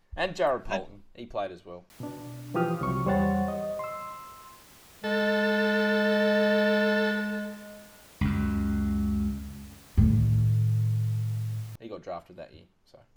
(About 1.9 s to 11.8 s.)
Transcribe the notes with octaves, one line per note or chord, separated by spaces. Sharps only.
B2 D4
E3 F3 F4 G4 D#6 F6
C2 C3 F#3 C#6
E2 G3 C5 C#5 F#5 A6
D#5
C6 E6
G#3 A4
C#2 F#2
A2 D#3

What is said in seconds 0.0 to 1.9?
And Jared Polton. He played as well.